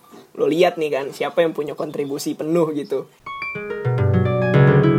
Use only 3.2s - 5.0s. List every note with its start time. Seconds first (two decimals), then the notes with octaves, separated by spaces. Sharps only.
3.26 C#6
3.42 D7
3.55 G#3
3.70 A#4
3.85 B2
3.98 G2
4.13 F#3
4.25 D5
4.42 G#5
4.54 C#2
4.67 D2
4.83 E4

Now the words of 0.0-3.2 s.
lo lihat nih kan siapa yang punya kontribusi penuh gitu.